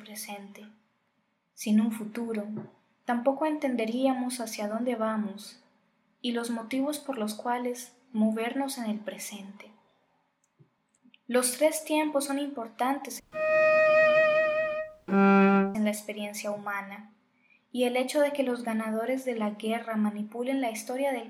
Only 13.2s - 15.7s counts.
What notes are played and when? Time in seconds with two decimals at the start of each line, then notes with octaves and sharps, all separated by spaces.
13.37 D#5
15.11 G3